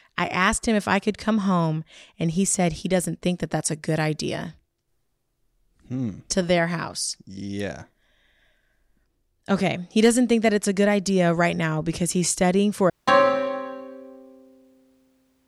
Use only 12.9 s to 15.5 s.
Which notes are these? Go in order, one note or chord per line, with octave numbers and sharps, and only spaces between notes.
C4 G4 C#5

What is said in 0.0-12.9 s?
I asked him if I could come home, and he said he doesn't think that that's a good idea Hmm. to their house. Yeah. Okay, he doesn't think that it's a good idea right now because he's studying for